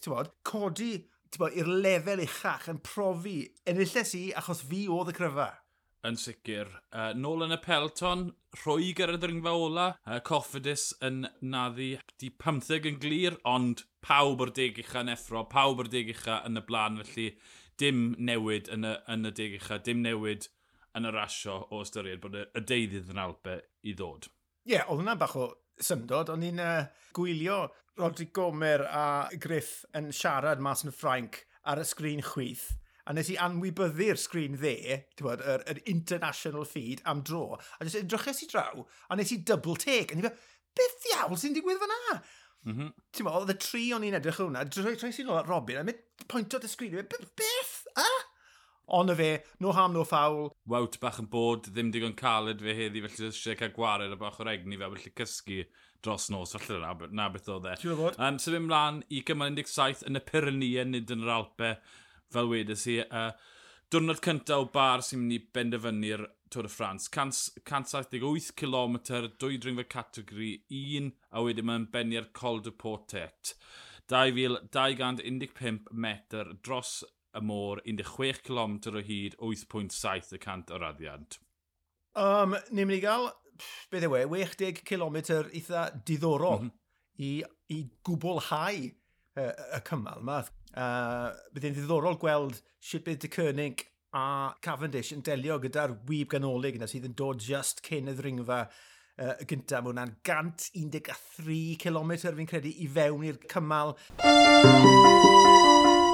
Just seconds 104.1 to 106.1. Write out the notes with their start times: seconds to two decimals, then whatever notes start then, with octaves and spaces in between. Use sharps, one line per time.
104.24 D4 F5
104.45 D4
104.64 C3
104.84 G3 B5
105.04 F4
105.23 G3
105.44 F4
105.63 D4
105.84 F4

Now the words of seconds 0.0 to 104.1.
ti'n bod, codi i'r lefel uchach yn profi enillais i achos fi oedd y cryfa yn sicr. Uh, nôl yn y pelton, rhoi gyda'r ddringfa ola. Uh, Coffidus yn naddu di 15 yn glir, ond pawb o'r deg ucha yn effro, pawb o'r deg ucha yn y blaen, felly dim newid yn y, yn y deg ucha, dim newid yn y rasio o ystyried bod y deudydd yn alpe i ddod. Ie, yeah, oedd hwnna bach o syndod, ond ni'n uh, gwylio Rodri Gomer a Griff yn siarad mas yn y Ffrainc ar y sgrin chwyth, a nes i anwybyddu'r sgrin dde, ti'n bod, yr, yr, international feed am dro, a jyst edryches i draw, a nes i double take, a ni fe, beth iawn sy'n digwydd fyna? Mm -hmm. Ti'n bod, oedd y tri o'n i'n edrych hwnna, drwy trais i Robin, a mynd pwynt at sgrin, beth, beth, a? Ond y fe, no ham, no ffawl. Wawt bach yn bod, ddim digon caled fe heddi, felly eisiau cael gwared o bach o'r egni fe, felly cysgu dros nos, felly na, na beth oedd e. Ti'n bod? Um, Sef ymlaen i gymal 17 yn y Pyrenea, nid yn yr Alpe fel wedes i, uh, diwrnod cyntaf o bar sy'n mynd i benderfynu'r Tôr y Ffrans. 178 km, dwy dringfa categori 1, a wedyn mae'n bennu'r Col de Portet. 2,215 metr dros y môr, 16 km o hyd, 8.7 o raddiant. Um, ni'n mynd i gael, beth yw e, 60 km eitha diddorol mm -hmm. i, i gwblhau y cymal yma. Uh, bydd byddai'n ddiddorol gweld sut bydd y Cernig a Cavendish yn delio gyda'r wyb ganolig yna sydd yn dod just cyn y ddringfa uh, y gyntaf. Mae hwnna'n 113 km fi'n credu i fewn i'r cymal